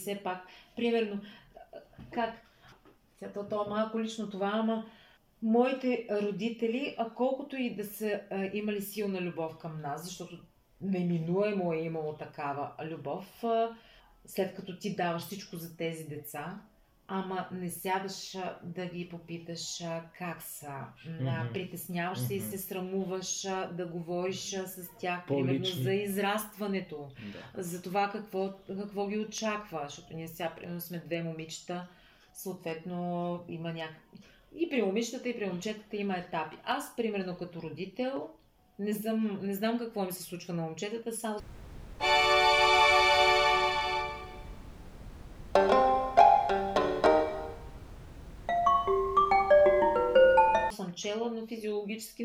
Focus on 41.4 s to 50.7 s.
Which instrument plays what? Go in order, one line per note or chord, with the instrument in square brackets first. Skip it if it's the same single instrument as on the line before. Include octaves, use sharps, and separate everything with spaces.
[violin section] F#4 A4 D5 F#5 A5 D6
[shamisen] G3 D4
G#3 C4
F5 G5 G#5
G3
D3 F#3
D#4 G4 A#4
[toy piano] F5
C#6
G4
D6
G5
D5
F#4
E4
B4
C5
A5
E5